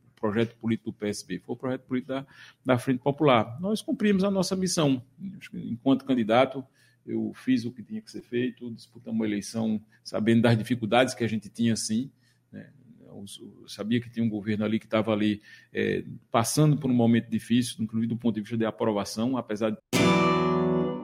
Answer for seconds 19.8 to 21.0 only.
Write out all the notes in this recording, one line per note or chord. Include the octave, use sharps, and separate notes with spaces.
E2 E3 F#3 D4 D5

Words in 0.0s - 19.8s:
projeto político do PSB, foi o projeto político da, da Frente Popular. Nós cumprimos a nossa missão. Enquanto candidato, eu fiz o que tinha que ser feito, disputamos uma eleição sabendo das dificuldades que a gente tinha, sim. Né? Eu sabia que tinha um governo ali que estava ali é, passando por um momento difícil, inclusive do ponto de vista de aprovação, apesar de